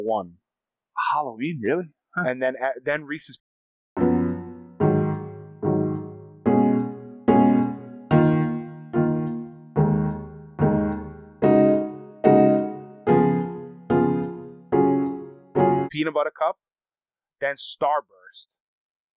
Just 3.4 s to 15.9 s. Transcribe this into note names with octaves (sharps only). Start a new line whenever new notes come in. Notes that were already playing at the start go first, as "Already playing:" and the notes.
F#2 F3 B3
G#2 D#3 F#3
G#2 D#3 F#3
B2 G#3 C#4 G#4
B2 G#3 C#4 G#4
D#3 A#3 F4
D#3 A#3 F4
D#2 D#3 G#3
D#2 D#3 G#3
C#3 G#3 D#4 F#4
C#3 G#3 D#4 F#4
C#3 F3 B3 F4 G#4
C#3 F3 B3 F4 G#4
C#3 F#3 C#4 F4 G#4
C#3 F#3 C#4 F4 G#4